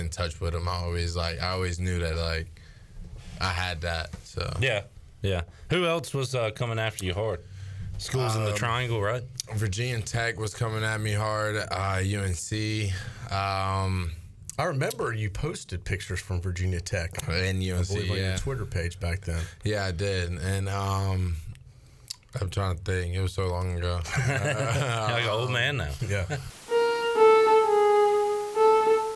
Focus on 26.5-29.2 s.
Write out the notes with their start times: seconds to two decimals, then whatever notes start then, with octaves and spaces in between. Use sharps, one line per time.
26.70 A#4
27.17 A4
27.63 G#4
28.56 A4